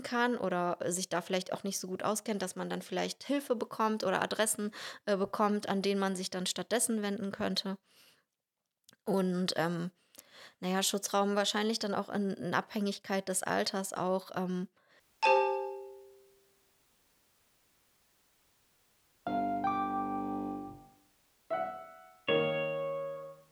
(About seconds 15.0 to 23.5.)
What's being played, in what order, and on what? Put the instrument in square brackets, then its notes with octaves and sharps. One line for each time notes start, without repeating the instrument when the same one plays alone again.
[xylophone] G4 C5 G#5 A5
[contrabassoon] G1 [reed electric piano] F5
[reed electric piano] G5 D6
[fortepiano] E5 F#5
[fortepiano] D#3 A#3 [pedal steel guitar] C#5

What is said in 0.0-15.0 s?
kann oder sich da vielleicht auch nicht so gut auskennt, dass man dann vielleicht Hilfe bekommt oder Adressen äh, bekommt, an denen man sich dann stattdessen wenden könnte. Und ähm, naja, Schutzraum wahrscheinlich dann auch in, in Abhängigkeit des Alters auch. Ähm,